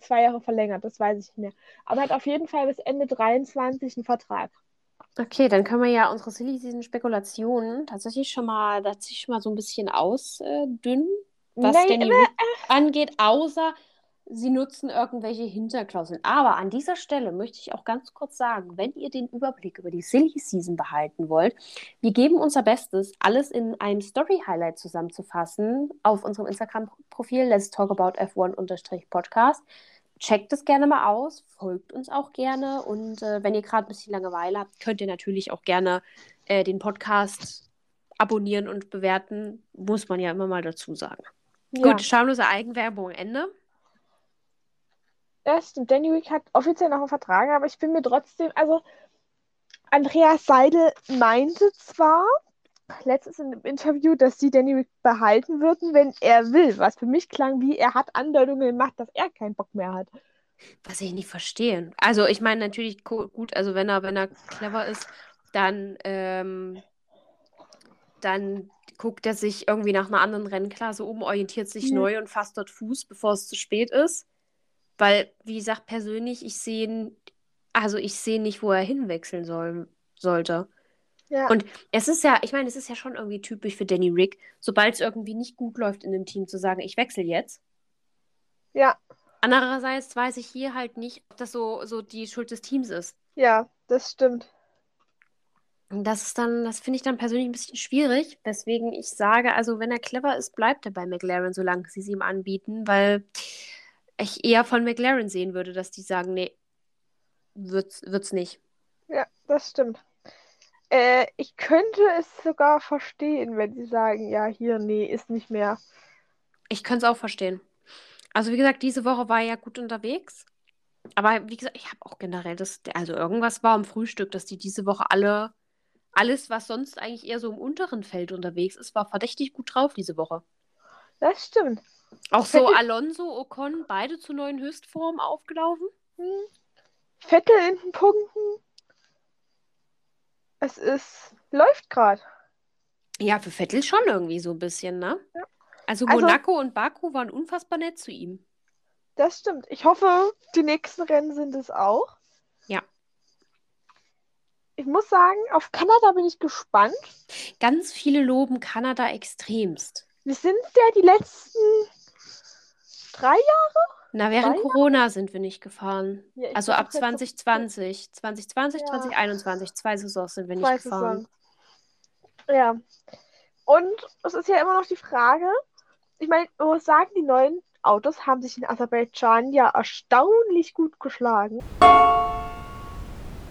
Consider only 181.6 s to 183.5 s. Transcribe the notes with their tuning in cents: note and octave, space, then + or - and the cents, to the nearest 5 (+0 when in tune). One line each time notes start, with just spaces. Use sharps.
A4 +0 F5 +15 C#6 +0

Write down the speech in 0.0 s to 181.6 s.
zwei Jahre verlängert, das weiß ich nicht mehr. Aber er hat auf jeden Fall bis Ende 23 einen Vertrag. Okay, dann können wir ja unsere Silly Season Spekulationen tatsächlich schon mal, tatsächlich schon mal so ein bisschen ausdünnen, was Nein, Danny Rick angeht, außer sie nutzen irgendwelche Hinterklauseln. Aber an dieser Stelle möchte ich auch ganz kurz sagen, wenn ihr den Überblick über die Silly Season behalten wollt, wir geben unser Bestes, alles in ein Story-Highlight zusammenzufassen auf unserem Instagram-Profil Let's Talk About F1-Podcast. Checkt es gerne mal aus, folgt uns auch gerne und äh, wenn ihr gerade ein bisschen Langeweile habt, könnt ihr natürlich auch gerne äh, den Podcast abonnieren und bewerten. Muss man ja immer mal dazu sagen. Ja, Gut, schamlose Eigenwerbung, Ende. Das stimmt. Danny Rick hat offiziell noch einen Vertrag, aber ich bin mir trotzdem, also Andreas Seidel meinte zwar letztens in einem Interview, dass sie Danny Rick behalten würden, wenn er will, was für mich klang wie, er hat Andeutungen gemacht, dass er keinen Bock mehr hat. Was ich nicht verstehe. Also ich meine natürlich gu- gut, also wenn er, wenn er clever ist, dann, ähm, dann guckt er sich irgendwie nach einer anderen Rennklasse um, orientiert sich Mhm. neu und fasst dort Fuß, bevor es zu spät ist. Weil, wie gesagt, persönlich, ich sehe, also ich sehe nicht, wo er hinwechseln soll, sollte. Ja. Und es ist ja, ich meine, es ist ja schon irgendwie typisch für Danny Rick, sobald es irgendwie nicht gut läuft in dem Team, zu sagen, ich wechsle jetzt. Ja, Andererseits weiß ich hier halt nicht, ob das so, so die Schuld des Teams ist. ja, das stimmt. Und das ist dann, das finde ich dann persönlich ein bisschen schwierig, weswegen ich sage, also wenn er clever ist, bleibt er bei McLaren, solange sie es ihm anbieten, weil ich eher von McLaren sehen würde, dass die sagen, nee, wird's, wird's nicht. Ja, das stimmt. Äh, ich könnte es sogar verstehen, wenn sie sagen, ja, hier, nee, ist nicht mehr. Ich könnte es auch verstehen. Also wie gesagt, diese Woche war ich ja gut unterwegs. Aber wie gesagt, ich habe auch generell das, also irgendwas war am Frühstück, dass die diese Woche alle, alles, was sonst eigentlich eher so im unteren Feld unterwegs ist, war verdächtig gut drauf diese Woche. Das stimmt. Auch so Alonso, Ocon, beide zu neuen Höchstformen aufgelaufen. Hm. Vettel in den Punkten. Es ist, läuft gerade. Ja, für Vettel schon irgendwie so ein bisschen, ne? Ja. Also Also- Monaco und Baku waren unfassbar nett zu ihm. Das stimmt. Ich hoffe, die nächsten Rennen sind es auch. Ja. Ich muss sagen, auf Kanada bin ich gespannt. Ganz viele loben Kanada extremst. Wir sind ja die letzten drei Jahre. Na, während Zwei Corona sind wir nicht gefahren. Ja, Also ab das letzte- 2020. 2020, Ja. 2021. Zwei Saisons sind wir nicht Zwei gefahren. Saisons. Ja. Und es ist ja immer noch die Frage, ich meine, man muss sagen, die neuen Autos haben sich in Aserbaidschan ja erstaunlich gut geschlagen